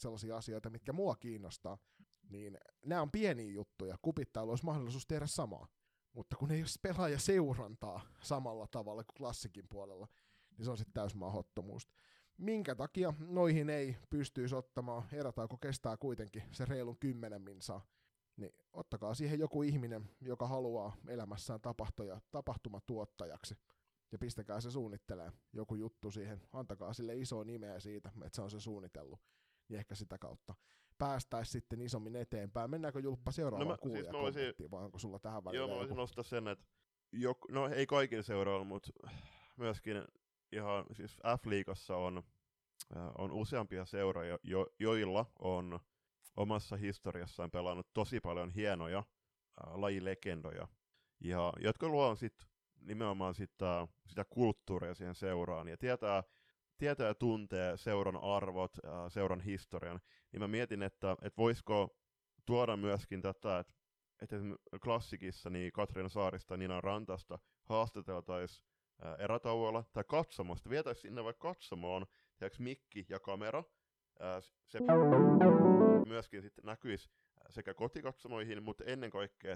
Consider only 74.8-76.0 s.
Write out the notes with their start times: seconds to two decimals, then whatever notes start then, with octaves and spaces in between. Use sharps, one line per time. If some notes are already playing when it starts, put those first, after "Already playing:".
Already playing: B3
74.88 E3
75.03 D3
75.11 C3 E3
75.18 D3 F#3
75.26 G3
75.34 A3
75.41 F#3
75.49 E3 G3
75.64 F#3 D4
75.80 A3 C4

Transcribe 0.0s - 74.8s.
sellaisia asioita, mitkä mua kiinnostaa, niin nämä on pieniä juttuja, kupittailu olisi mahdollisuus tehdä samaa, mutta kun ei ole pelaaja seurantaa samalla tavalla kuin klassikin puolella, niin se on sitten täys mahdottomuus. Minkä takia noihin ei pystyisi ottamaan, erätauko kestää kuitenkin se reilun kymmenen minsaa, niin ottakaa siihen joku ihminen, joka haluaa elämässään tapahtuja, tapahtumatuottajaksi. Ja pistäkää se suunnittelee joku juttu siihen, antakaa sille iso nimeä siitä, että se on se suunnitellut, niin ehkä sitä kautta päästäisiin sitten isommin eteenpäin. Mennäänkö Julppa seuraavaan no kuulia siis voisin, vai onko sulla tähän väliin? Joo, mä voisin nostaa sen, että jo, no ei kaikilla seurailla, mutta myöskin ihan siis F-liigassa on, äh, on useampia seuroja, jo, joilla on omassa historiassaan pelannut tosi paljon hienoja äh, lajilegendoja, ja jotka luo sitten nimenomaan sitä, sitä kulttuuria siihen seuraan ja tietää, tietää ja tuntee seuran arvot, seuran historian, niin mä mietin, että, että voisiko tuoda myöskin tätä, että, että klassikissa niin Katriina Saarista ja Nina Rantasta haastateltaisiin erätauolla tai katsomosta, vietäisiin sinne vaikka katsomoon, tiedätkö, mikki ja kamera, se